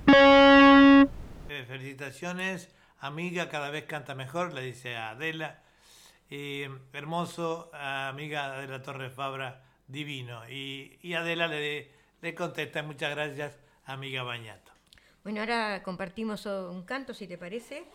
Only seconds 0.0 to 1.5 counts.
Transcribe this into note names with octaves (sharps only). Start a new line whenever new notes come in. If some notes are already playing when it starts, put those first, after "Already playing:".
C#4 C#5